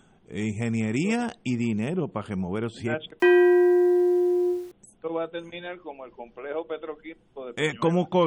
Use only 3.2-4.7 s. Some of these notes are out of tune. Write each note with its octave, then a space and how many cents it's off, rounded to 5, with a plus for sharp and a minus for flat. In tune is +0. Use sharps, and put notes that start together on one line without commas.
F4 +35